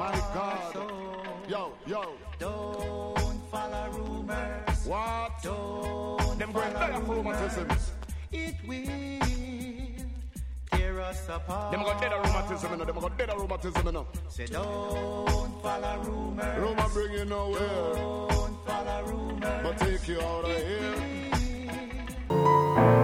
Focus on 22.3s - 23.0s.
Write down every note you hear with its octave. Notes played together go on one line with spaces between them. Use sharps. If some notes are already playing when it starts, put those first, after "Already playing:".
Already playing: F#2 D3 F3 A#5
B5
A#1 A#2 F3 A3 C4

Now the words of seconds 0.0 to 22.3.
My God. So Yo, yo. don't follow rumors. What? Don't Them going follow better for rumors. It will tear us apart. Them got dead of rheumatism, you know. Them got dead of rheumatism, you know. Say don't follow rumors. Rumor bring you nowhere. Don't follow rumors. But take you out of here.